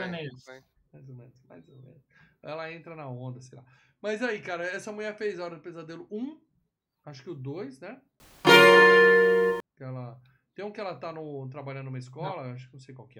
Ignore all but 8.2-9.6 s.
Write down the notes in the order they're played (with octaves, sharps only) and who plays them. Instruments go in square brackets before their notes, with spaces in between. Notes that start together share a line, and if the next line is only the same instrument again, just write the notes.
[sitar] F#3 F4 A#4